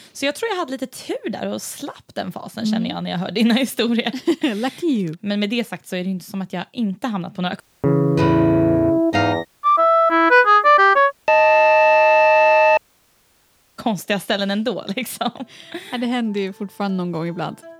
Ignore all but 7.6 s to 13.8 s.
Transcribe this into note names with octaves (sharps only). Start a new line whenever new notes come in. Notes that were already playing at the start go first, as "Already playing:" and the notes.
C#3 E3
E2 A2 E4 B4
E2 G#2 D#4 F5 A#6
D6
E5
E4
B4
G#4
D5
G4
C#5
D#5 A5